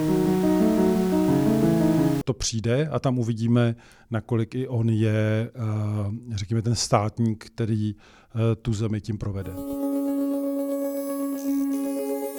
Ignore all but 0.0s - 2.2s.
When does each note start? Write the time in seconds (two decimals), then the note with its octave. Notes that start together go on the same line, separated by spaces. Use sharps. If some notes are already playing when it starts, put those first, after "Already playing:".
Already playing: D#3
0.08 F#3
0.25 F#3
0.43 D#4
0.60 A3
0.77 F#3
0.94 F#3
1.12 D#4
1.28 C#3
1.46 A3
1.63 E3
1.80 D#4
1.97 C#3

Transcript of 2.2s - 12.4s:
To přijde a tam uvidíme, nakolik i on je, eh, řekněme, ten státník, který eh, tu zemi tím provede.